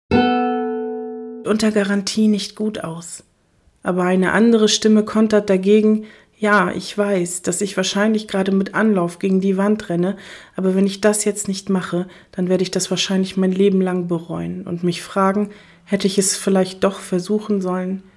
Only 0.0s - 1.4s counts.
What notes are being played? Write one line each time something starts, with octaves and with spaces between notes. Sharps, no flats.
B3 A4